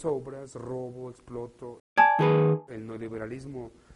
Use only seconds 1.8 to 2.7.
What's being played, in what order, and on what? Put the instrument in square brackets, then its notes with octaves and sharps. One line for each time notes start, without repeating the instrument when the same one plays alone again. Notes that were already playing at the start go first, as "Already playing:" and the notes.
[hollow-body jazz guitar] D5 [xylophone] G#5 A5 G#6
[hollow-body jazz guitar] D#3 G#4 B4